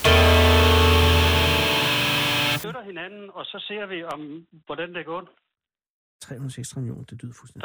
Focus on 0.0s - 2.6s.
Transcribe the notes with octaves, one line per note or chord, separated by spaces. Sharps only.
E2 B2 D3 D#3 A3